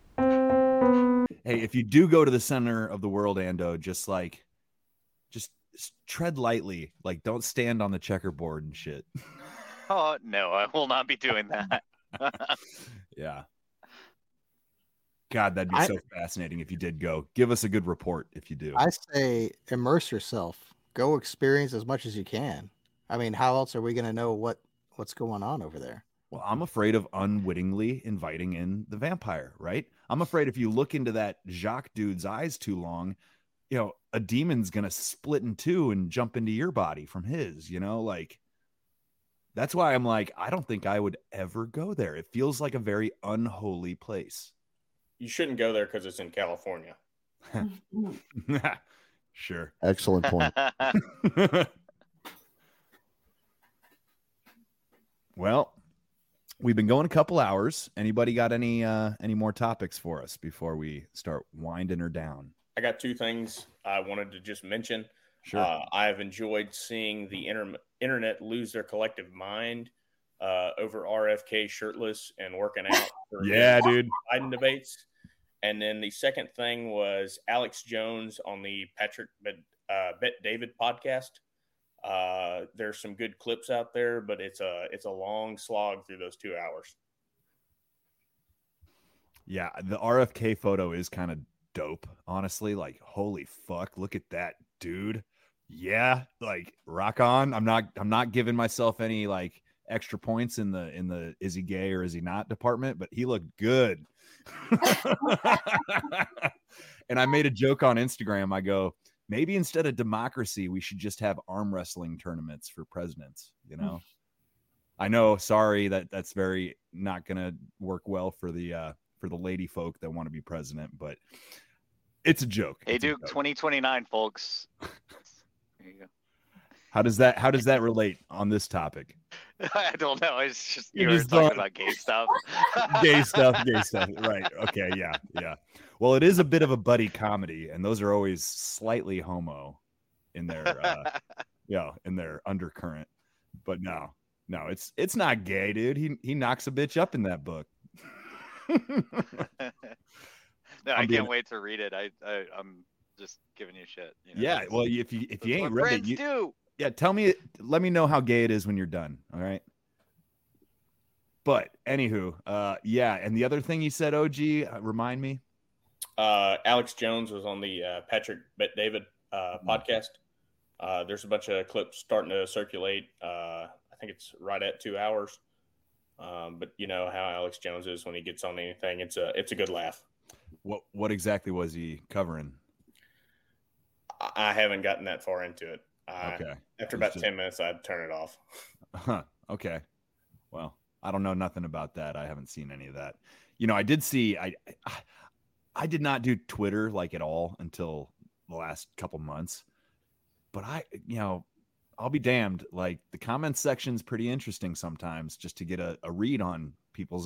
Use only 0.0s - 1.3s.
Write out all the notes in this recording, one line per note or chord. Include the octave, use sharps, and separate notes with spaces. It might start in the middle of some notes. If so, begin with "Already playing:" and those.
C4
C4
B3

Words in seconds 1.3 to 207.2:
Hey, if you do go to the center of the world, Ando, just like, just tread lightly. Like, don't stand on the checkerboard and shit. Oh no, I will not be doing that. Yeah. God, that'd be I- so fascinating if you did go. Give us a good report if you do. I say immerse yourself. Go experience as much as you can. I mean, how else are we going to know what what's going on over there? Well, I'm afraid of unwittingly inviting in the vampire, right? I'm afraid if you look into that Jacques dude's eyes too long, you know, a demon's going to split in two and jump into your body from his, you know, like that's why I'm like, I don't think I would ever go there. It feels like a very unholy place. You shouldn't go there because it's in California. sure. Excellent point. well, we've been going a couple hours. Anybody got any uh any more topics for us before we start winding her down? I got two things I wanted to just mention. Sure. Uh, I have enjoyed seeing the inter- internet lose their collective mind uh, over RFK shirtless and working out. For Yeah, dude. Biden debates. And then the second thing was Alex Jones on the Patrick Bet, uh, Bet David podcast. Uh, there's some good clips out there, but it's a it's a long slog through those two hours. Yeah, the RFK photo is kind of dope, honestly. Like, holy fuck, look at that dude. Yeah, like rock on. I'm not I'm not giving myself any like extra points in the in the is he gay or is he not department, but he looked good. and I made a joke on Instagram. I go, maybe instead of democracy, we should just have arm wrestling tournaments for presidents, you know? I know, sorry that that's very not going to work well for the uh for the lady folk that want to be president, but it's a joke. Hey, It's Duke, joke. 2029, folks. There you go. How does that how does that relate on this topic? I don't know. It's just You you were just talking about gay stuff. gay stuff, gay stuff. Right. Okay, yeah, yeah. Well, it is a bit of a buddy comedy, and those are always slightly homo in their uh yeah, in their undercurrent. But no, no, it's it's not gay, dude. He he knocks a bitch up in that book. No, I'm I can't wait to read it. I, I I'm just giving you shit. You know? Yeah, well, if you if you ain't read it, you, do. Yeah, tell me, let me know how gay it is when you're done. All right. But anywho, uh, yeah, and the other thing you said, OG, uh, remind me. Uh, Alex Jones was on the uh, Patrick Bet David uh, podcast. Uh, there's a bunch of clips starting to circulate. Uh, I think it's right at two hours. Um, but you know how Alex Jones is when he gets on anything. It's a it's a good laugh. What what exactly was he covering? I, I haven't gotten that far into it. I, Okay. After about just- ten minutes, I'd turn it off. Huh. Okay. Well, I don't know nothing about that. I haven't seen any of that. You know, I did see. I I, I did not do Twitter like at all until the last couple months. But I, you know, I'll be damned. Like the comments section's pretty interesting sometimes, just to get a, a read on people's